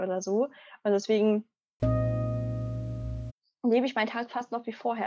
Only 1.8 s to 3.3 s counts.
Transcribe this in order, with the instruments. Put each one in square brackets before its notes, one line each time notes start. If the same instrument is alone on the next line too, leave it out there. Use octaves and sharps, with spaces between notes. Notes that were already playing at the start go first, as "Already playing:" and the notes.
[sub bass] B1 [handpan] A#2 C4 D#5